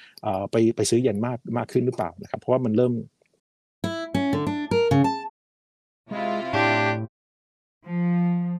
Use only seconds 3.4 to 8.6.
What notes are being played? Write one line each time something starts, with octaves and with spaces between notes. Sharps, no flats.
E4
C#4
D3
D4
A#4
C#3
A5
C3 G#3 E4 F4
A2 D4 G4
F3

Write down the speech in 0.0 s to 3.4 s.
อ่าไปไปซื้อเย็นมากมากขึ้นหรือเปล่านะครับ เพราะว่ามันเริ่ม